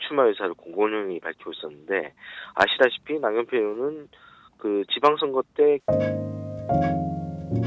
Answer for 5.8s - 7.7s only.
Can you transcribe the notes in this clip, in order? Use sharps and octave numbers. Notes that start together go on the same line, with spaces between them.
G#2 D#3 A#3 C#4 C5 D#5
F2 D#3 G#3 C#5 F5
A#2 F#3 C#4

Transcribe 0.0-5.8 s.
출마 의사를 공공연히 밝히고 있었는데 아시다시피 남경필 의원은 그 지방선거 때